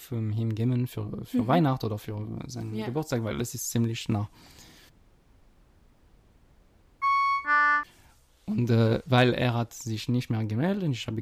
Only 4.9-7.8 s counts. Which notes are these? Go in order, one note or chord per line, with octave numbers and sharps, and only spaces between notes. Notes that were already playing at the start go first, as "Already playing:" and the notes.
C#6
D4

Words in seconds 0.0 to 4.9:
für ihn geben für, für Weihnachten oder für seinen Ja. Geburtstag, weil das ist ziemlich nah.